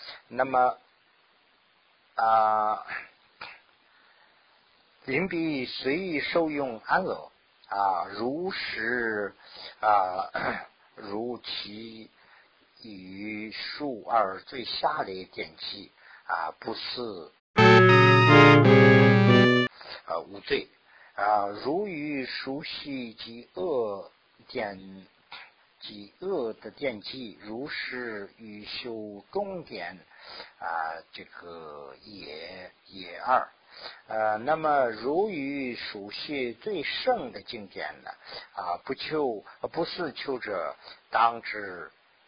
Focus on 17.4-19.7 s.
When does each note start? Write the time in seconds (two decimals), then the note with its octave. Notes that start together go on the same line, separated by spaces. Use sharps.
17.58 A#2 F#3 A3 A4 G5
17.89 C#3 A#5 D#6
18.28 D3 G#3 F4
18.65 C3 G3 G#4 C#5
19.28 B2 D5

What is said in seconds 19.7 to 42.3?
啊无罪啊，如于熟悉及恶典。饥恶的奠基，如是与修终点啊，这个也也二呃，那么如于熟悉最胜的经典呢啊，不求不是求者，当之